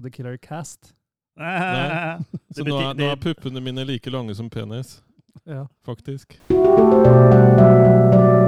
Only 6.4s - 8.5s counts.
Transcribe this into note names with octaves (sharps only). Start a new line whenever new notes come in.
E4 F#4
G4
A3 A4
C5
B2 D5
G3 F#5
F#3 E5
F#3
F#3 D5